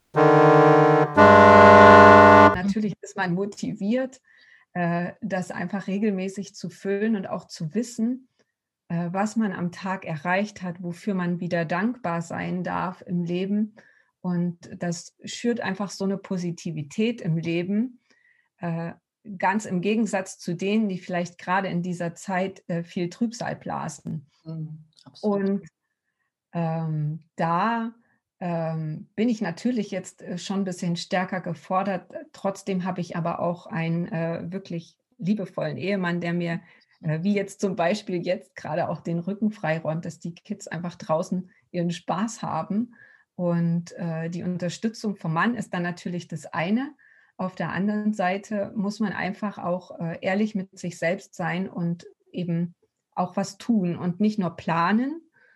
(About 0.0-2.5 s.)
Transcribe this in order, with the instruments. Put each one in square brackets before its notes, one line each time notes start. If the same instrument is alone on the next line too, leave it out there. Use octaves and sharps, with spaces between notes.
[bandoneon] D3 D#3
G2 G#3 D4